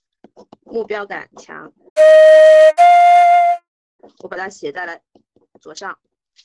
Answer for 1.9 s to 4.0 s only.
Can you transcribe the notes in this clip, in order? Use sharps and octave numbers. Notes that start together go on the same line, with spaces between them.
D#5
F5